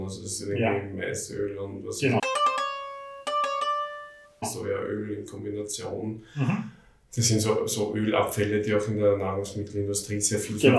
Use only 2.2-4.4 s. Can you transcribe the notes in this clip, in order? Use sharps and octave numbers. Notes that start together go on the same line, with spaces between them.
C5
D5
C5
C#5
D5
C#5
D5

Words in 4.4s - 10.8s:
ist Sojaöl in Kombination. Mhm. Das sind so, so Ölabfälle, die auch in der Nahrungsmittelindustrie sehr viel Genau.